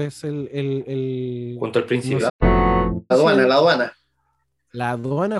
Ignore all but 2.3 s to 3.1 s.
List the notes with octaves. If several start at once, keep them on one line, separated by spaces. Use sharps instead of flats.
F#1 F2 A2 F3 F#3 A3 B3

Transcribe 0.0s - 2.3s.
es el, el- el- Junto al. No sé La